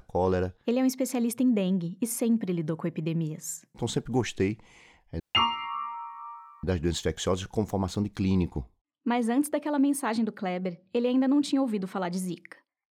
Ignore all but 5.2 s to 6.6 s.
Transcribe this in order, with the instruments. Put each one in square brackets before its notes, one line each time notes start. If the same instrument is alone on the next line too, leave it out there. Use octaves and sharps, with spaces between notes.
[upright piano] A#5 C#6 D6 E6 C7 F7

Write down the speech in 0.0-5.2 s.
cólera. Ele é um especialista em dengue e sempre lidou com epidemias. Então sempre gostei é,